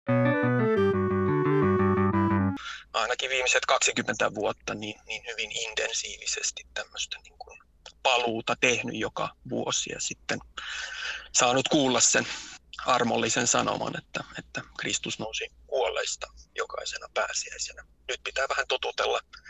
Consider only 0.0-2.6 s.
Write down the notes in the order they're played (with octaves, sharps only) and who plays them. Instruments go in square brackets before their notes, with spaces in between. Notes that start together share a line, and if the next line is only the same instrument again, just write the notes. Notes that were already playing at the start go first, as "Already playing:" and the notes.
[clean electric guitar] B2 [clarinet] C#5
[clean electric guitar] D4
[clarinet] B4
[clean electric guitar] B2
[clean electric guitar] A3 [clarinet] A4
[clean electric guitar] G2 [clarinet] G4
[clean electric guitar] G2 [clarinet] F#4
[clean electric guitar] G2
D3
D3
[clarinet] G4
[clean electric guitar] G2 [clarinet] F#4
[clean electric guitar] G2
G2
[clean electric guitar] G2 [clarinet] E4
[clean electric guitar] G2
[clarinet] C#4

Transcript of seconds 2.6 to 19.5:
ainakin viimeiset 20 vuotta niin, niin hyvin intensiivisesti tämmöistä niin kuin paluuta tehnyt joka vuosi ja sitten saanut kuulla sen armollisen sanoman, että, että Kristus nousi kuolleista jokaisena pääsiäisenä. Nyt pitää vähän totutella